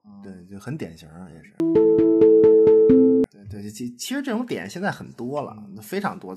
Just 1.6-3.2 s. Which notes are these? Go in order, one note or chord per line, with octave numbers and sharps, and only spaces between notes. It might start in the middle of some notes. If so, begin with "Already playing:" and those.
Already playing: E4
A4
E4
A4
A4
A4
C4